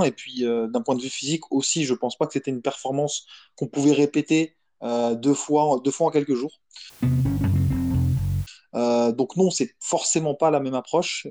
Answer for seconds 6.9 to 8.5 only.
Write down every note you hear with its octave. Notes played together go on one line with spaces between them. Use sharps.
E2 C3 B3
G1 C#4
C#4
F#2
C#3 C4
F1 C4
F2 C3
F#1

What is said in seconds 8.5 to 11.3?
Euh, donc non, c'est forcément pas la même approche.